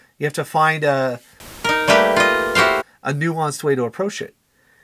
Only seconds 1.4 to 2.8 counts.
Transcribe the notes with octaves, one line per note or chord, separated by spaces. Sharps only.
D#4 A#4
G3 A3 A#3 G4 B4
F4 D#5
E4 F#4 G4 C5 F5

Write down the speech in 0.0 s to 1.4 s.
you have to find a,